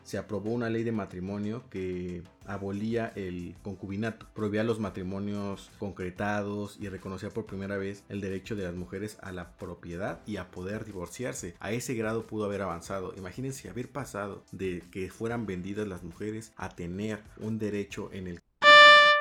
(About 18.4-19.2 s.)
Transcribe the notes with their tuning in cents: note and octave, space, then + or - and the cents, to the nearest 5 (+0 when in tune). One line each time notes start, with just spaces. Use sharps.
D5 +10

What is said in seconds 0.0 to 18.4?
Se aprobó una ley de matrimonio que abolía el concubinato, prohibía los matrimonios concretados y reconocía por primera vez el derecho de las mujeres a la propiedad y a poder divorciarse. A ese grado pudo haber avanzado. Imagínense haber pasado de que fueran vendidas las mujeres a tener un derecho en el